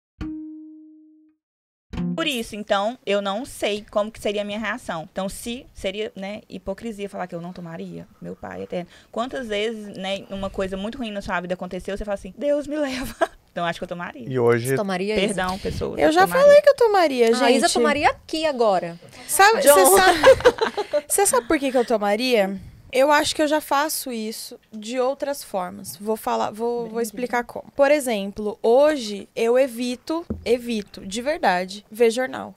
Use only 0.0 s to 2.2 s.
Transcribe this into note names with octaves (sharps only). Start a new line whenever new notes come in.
D#4
F3 B3